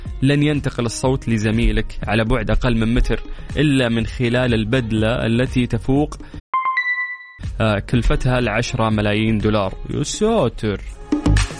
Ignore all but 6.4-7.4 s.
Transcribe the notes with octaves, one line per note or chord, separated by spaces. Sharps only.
C6
C6
B6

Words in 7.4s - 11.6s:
آه، كلفتها العشرة ملايين دولار. يا ساتر!